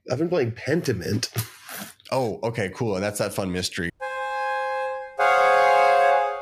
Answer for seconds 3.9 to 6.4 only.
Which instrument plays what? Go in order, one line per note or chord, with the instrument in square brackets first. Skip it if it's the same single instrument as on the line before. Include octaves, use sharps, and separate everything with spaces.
[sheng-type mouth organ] C5 G#5
G#4 C5 C#5 F5 F#5 G#5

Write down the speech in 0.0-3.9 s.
I've been playing Pentiment. Oh, okay, cool. And that's that fun mystery